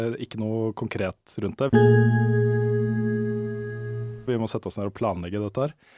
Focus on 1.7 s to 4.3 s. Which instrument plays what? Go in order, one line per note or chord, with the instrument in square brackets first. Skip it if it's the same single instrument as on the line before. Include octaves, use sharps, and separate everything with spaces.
[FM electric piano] A#2 A3 G#4 G#6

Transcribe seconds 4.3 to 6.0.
Vi må sette oss ned og planlegge dette her.